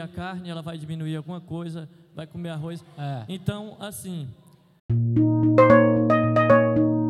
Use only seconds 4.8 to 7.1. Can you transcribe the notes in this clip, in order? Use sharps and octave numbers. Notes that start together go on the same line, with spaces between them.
A#2
D#4
D#4
C5
A#3 C#5
D#4
D#5
A#2
D#5
A#3 C#5
D#4